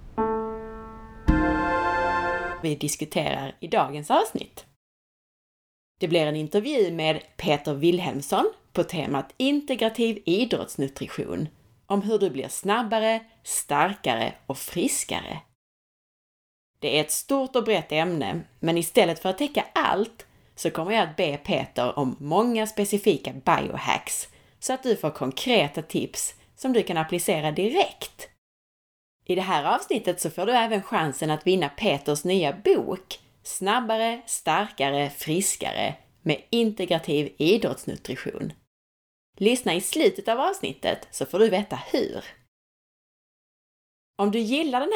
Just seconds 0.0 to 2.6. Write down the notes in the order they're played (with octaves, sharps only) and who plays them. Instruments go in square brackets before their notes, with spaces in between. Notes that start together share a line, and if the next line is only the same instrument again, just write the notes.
[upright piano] A3
[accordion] F#2 F4 C5 [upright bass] D#4 [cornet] A5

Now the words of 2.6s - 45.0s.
vi diskuterar i dagens avsnitt. Det blir en intervju med Peter Wilhelmsson på temat integrativ idrottsnutrition om hur du blir snabbare, starkare och friskare. Det är ett stort och brett ämne, men istället för att täcka allt så kommer jag att be Peter om många specifika biohacks så att du får konkreta tips som du kan applicera direkt. I det här avsnittet så får du även chansen att vinna Peters nya bok Snabbare, starkare, friskare med integrativ idrottsnutrition. Lyssna i slutet av avsnittet så får du veta hur. Om du gillar den